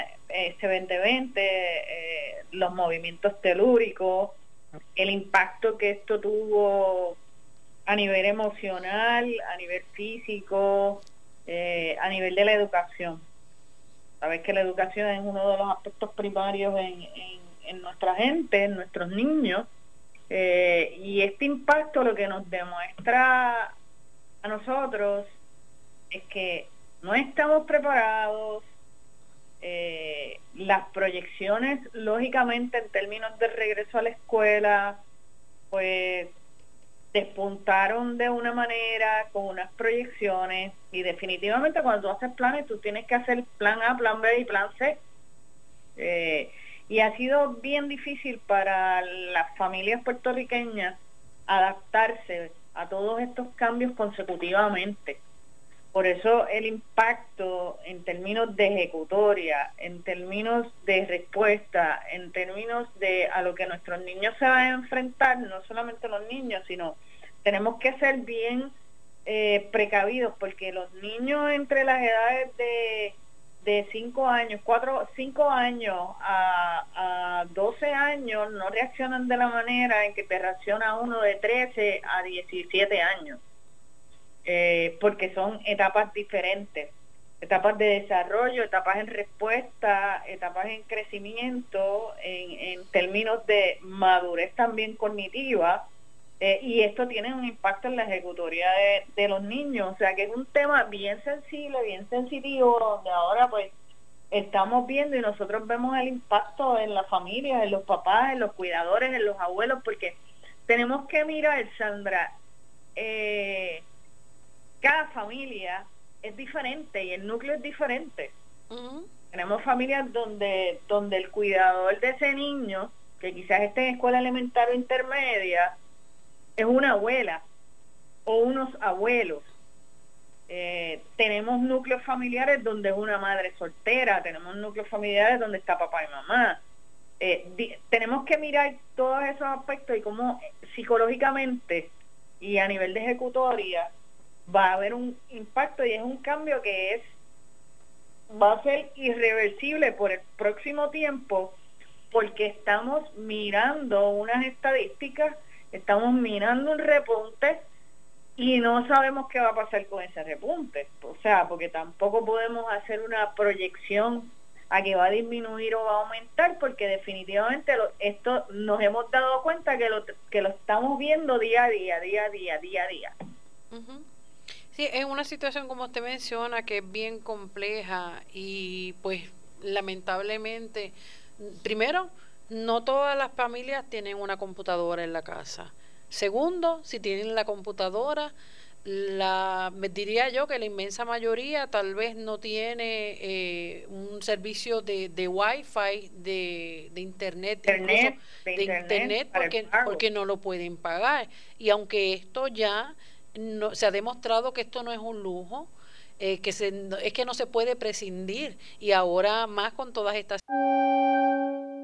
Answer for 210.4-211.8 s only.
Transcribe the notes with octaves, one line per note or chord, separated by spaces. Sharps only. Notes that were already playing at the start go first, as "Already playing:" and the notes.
C#4 G5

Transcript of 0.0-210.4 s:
este 2020, eh, los movimientos telúricos, el impacto que esto tuvo a nivel emocional, a nivel físico, eh, a nivel de la educación. Sabes que la educación es uno de los aspectos primarios en, en, nuestra gente, en nuestros niños, eh, y este impacto lo que nos demuestra a nosotros es que no estamos preparados, eh, las proyecciones, lógicamente, en términos de regreso a la escuela, pues despuntaron de una manera, con unas proyecciones, y definitivamente cuando tú haces planes, tú tienes que hacer plan A, plan B y plan C. Eh, y ha sido bien difícil para las familias puertorriqueñas adaptarse a todos estos cambios consecutivamente. Por eso el impacto en términos de ejecutoria, en términos de respuesta, en términos de a lo que nuestros niños se van a enfrentar, no solamente los niños, sino tenemos que ser bien eh, precavidos porque los niños entre las edades de de 5 años, 4, 5 años a, a 12 años no reaccionan de la manera en que te reacciona uno de 13 a 17 años. Eh, porque son etapas diferentes, etapas de desarrollo, etapas en respuesta, etapas en crecimiento, en, términos de madurez también cognitiva, eh, y esto tiene un impacto en la ejecutoria de, los niños, o sea que es un tema bien sensible, bien sensitivo, donde ahora pues estamos viendo y nosotros vemos el impacto en la familia, en los papás, en los cuidadores, en los abuelos, porque tenemos que mirar, Sandra, eh, cada familia es diferente y el núcleo es diferente. Tenemos familias donde, donde el cuidador de ese niño, que quizás esté en escuela elemental o intermedia, es una abuela o unos abuelos. Eh, tenemos núcleos familiares donde es una madre soltera, tenemos núcleos familiares donde está papá y mamá. Eh, tenemos que mirar todos esos aspectos y cómo psicológicamente y a nivel de ejecutoria va a haber un impacto y es un cambio que es va a ser irreversible por el próximo tiempo porque estamos mirando unas estadísticas, estamos mirando un repunte y no sabemos qué va a pasar con ese repunte. O sea, porque tampoco podemos hacer una proyección a que va a disminuir o va a aumentar, porque definitivamente esto nos hemos dado cuenta que lo, que lo estamos viendo día a día, día a día, día a día. Sí, es una situación como usted menciona que es bien compleja y pues lamentablemente, primero, no todas las familias tienen una computadora en la casa. Segundo, si tienen la computadora, la me diría yo que la inmensa mayoría tal vez no tiene eh, un servicio de, de wifi de, de internet, internet de, internet, porque, porque no lo pueden pagar y aunque esto ya no, se ha demostrado que esto no es un lujo, eh, que se, es que no se puede prescindir y ahora más con todas estas